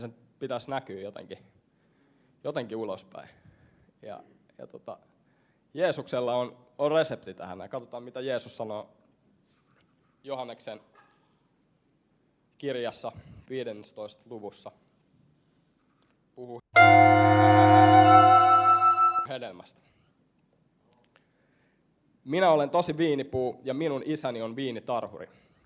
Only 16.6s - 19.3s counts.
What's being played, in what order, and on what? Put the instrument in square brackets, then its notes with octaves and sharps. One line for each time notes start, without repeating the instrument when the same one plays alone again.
[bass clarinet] G#2 [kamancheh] F4 F#5 [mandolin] F5
[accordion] E6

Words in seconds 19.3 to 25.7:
hedelmästä. Minä olen tosi viinipuu ja minun isäni on viinitarhuri.